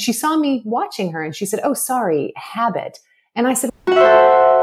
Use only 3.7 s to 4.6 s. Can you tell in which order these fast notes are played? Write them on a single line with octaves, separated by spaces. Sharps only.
F#4 F#5 E5 C5 A4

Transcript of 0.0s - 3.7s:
she saw me watching her and she said, Oh, sorry, habit. And I said,